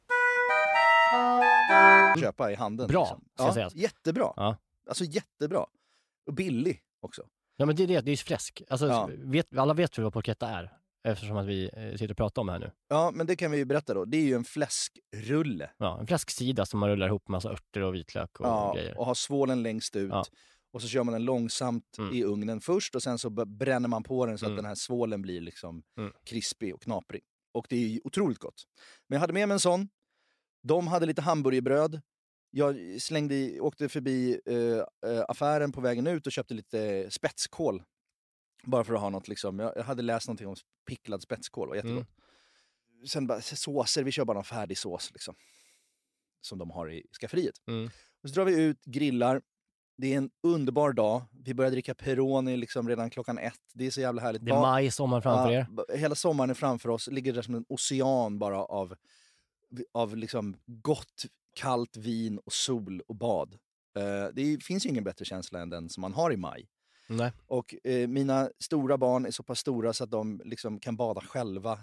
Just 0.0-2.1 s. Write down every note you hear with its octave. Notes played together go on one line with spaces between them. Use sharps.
B4
D#5 G5
E5 A#5
B3
G#5 A5
G3 E4 G5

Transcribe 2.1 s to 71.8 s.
att köpa i handeln. Bra, liksom. ska ja, sägas. Jättebra. Ja. Alltså jättebra. Och billig också. Ja men det är det, det är ju fläsk. Alltså, Ja. vet, alla vet väl vad porchetta är? Eftersom att vi eh, sitter och pratar om det här nu. Ja, men det kan vi ju berätta då. Det är ju en fläskrulle. Ja, en fläsksida som man rullar ihop massa örter och vitlök och Ja, grejer. och har svålen längst ut. Ja. Och så kör man den långsamt Mm. i ugnen först och sen så bränner man på den så att Mm. den här svålen blir liksom Mm. krispig och knaprig. Och det är ju otroligt gott. Men jag hade med mig en sån. De hade lite hamburgerbröd. Jag slängde i, åkte förbi eh, eh, affären på vägen ut och köpte lite spetskål. Bara för att ha något liksom. Jag, hade läst någonting om picklad spetskål och jättegott. Sen bara såser, vi kör bara någon färdig sås liksom. Som de har i skafferiet. Mm. Och så drar vi ut, grillar. Det är en underbar dag. Vi börjar dricka Peroni liksom redan klockan ett. Det är så jävla härligt. Det är maj, sommar framför er. Hela sommaren är framför oss. Ligger där som en ocean bara av, av liksom gott, kallt vin och sol och bad. Eh, det finns ju ingen bättre känsla än den som man har i maj. Nej. Och eh, mina stora barn är så pass stora så att de liksom kan bada själva.